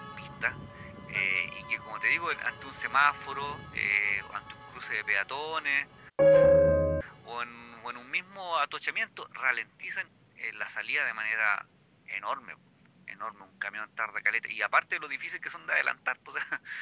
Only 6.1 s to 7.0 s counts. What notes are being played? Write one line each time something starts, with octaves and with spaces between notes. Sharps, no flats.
D#3 C#5
C5
E2 C#5
E2 D#5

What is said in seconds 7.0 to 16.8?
o en, un mismo atochamiento ralentizan eh, la salida de manera enorme enorme, un camión tarda caleta, y aparte de lo difícil que son de adelantar, pues,